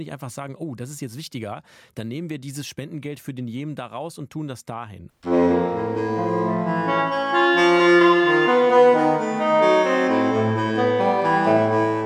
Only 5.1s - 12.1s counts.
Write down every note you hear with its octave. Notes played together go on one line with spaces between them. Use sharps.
F2
A#3
A2
A2
F3
A3
E3
C#4
C#4
F4
F3
F4
F4
D#3
B3
B3
D#3
A3
D#4
F#3
C4
A2
A2
A2
B3
G3
E3
A2
A2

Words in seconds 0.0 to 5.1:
nicht einfach sagen, oh, das ist jetzt wichtiger, dann nehmen wir dieses Spendengeld für den Jemen da raus und tun das dahin.